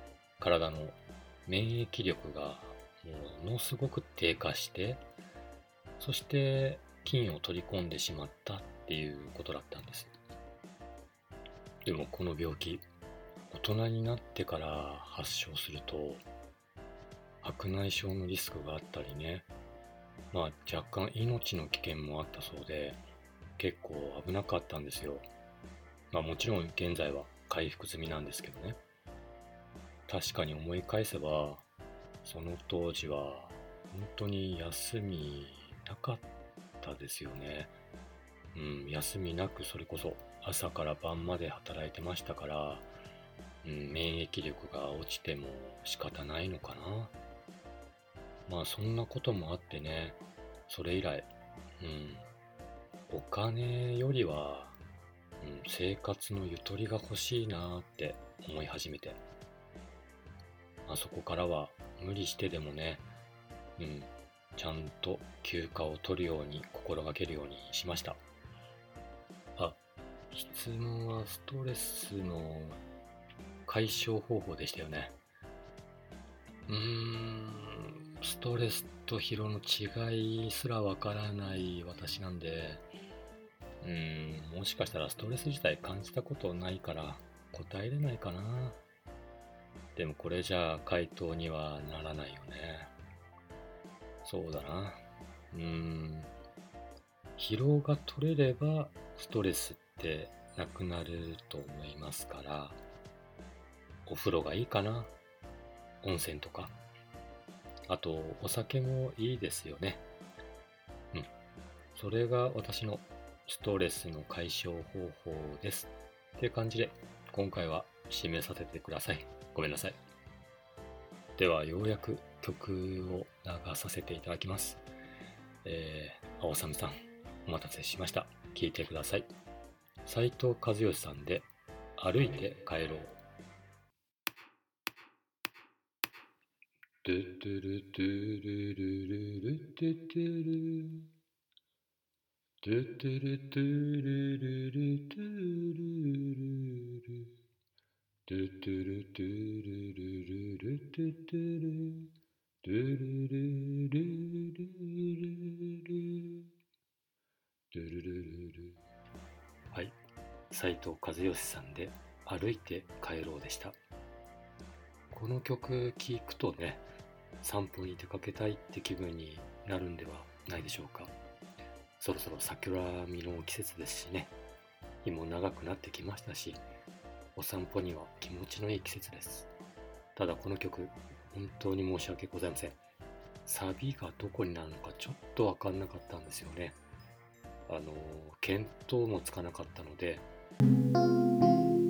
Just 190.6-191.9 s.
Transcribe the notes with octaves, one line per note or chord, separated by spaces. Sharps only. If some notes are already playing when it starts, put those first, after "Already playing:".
Already playing: C3 G#3 B3 G#4
F4
C3 E3 G#3 F4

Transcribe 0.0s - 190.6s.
体の免疫力がものすごく低下して、そして菌を取り込んでしまったっていうことだったんです。でもこの病気、大人になってから発症すると、白内障のリスクがあったりね、まあ若干命の危険もあったそうで、結構危なかったんですよ。まあもちろん現在は回復済みなんですけどね。確かに思い返せば、その当時は本当に休みなかったですよね。うん、休みなくそれこそ朝から晩まで働いてましたから、うん、免疫力が落ちても仕方ないのかな。まあそんなこともあってね、それ以来、うん、お金よりは、うん、生活のゆとりが欲しいなって思い始めて。あ、そこからは無理してでもね、うん、ちゃんと休暇を取るように心がけるようにしました。あ、質問はストレスの解消方法でしたよね。うーん、ストレスと疲労の違いすらわからない私なんで、うん、もしかしたらストレス自体感じたことないから答えれないかな。でもこれじゃあ回答にはならないよね。そうだな。うん。疲労が取れればストレスってなくなると思いますから、お風呂がいいかな。温泉とか。あと、お酒もいいですよね。うん。それが私のストレスの解消方法です。っていう感じで今回は締めさせてください。ごめんなさい。ではようやく曲を流させていただきます。えー、青サムさんお待たせしました。聴いてください。斉藤和義さんで歩いて帰ろう。ドゥドゥルドゥルルルルドゥドゥルドゥドゥルドゥルルルドゥルルドゥドゥルドゥルルルルドゥドゥルドゥルルルルルドゥルルルルはい。斉藤和義さんで「歩いて帰ろう」でした。この曲聴くとね散歩に出かけたいって気分になるんではないでしょうか。そろそろ桜見の季節ですしね。日も長くなってきましたしお散歩には気持ちのいい季節です。ただこの曲本当に申し訳ございません。サビがどこになるのかちょっとわかんなかったんですよね。あの見当もつかなかったので